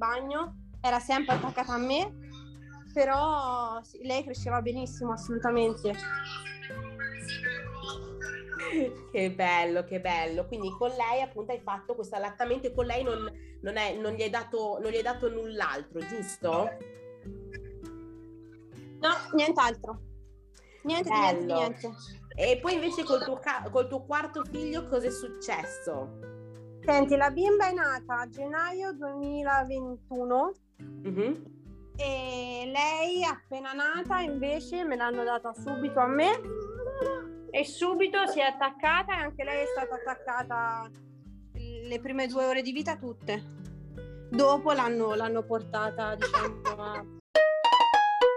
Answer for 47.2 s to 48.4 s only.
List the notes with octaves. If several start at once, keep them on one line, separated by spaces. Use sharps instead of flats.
D#5
A#5
B5
A#5
G#5
B4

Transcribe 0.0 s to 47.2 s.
bagno, era sempre attaccata a me, però sì, lei cresceva benissimo, assolutamente. che bello, che bello. Quindi con lei appunto hai fatto questo allattamento e con lei non, non, è, non, gli, hai dato, non gli hai dato null'altro, giusto? No, nient'altro. Niente, niente, niente. E poi invece col tuo, col tuo quarto figlio cosa è successo? Senti, la bimba è nata a gennaio 2021 mm-hmm. e lei appena nata invece me l'hanno data subito a me e subito si è attaccata e anche lei è stata attaccata le prime due ore di vita tutte. Dopo l'hanno, l'hanno portata diciamo, a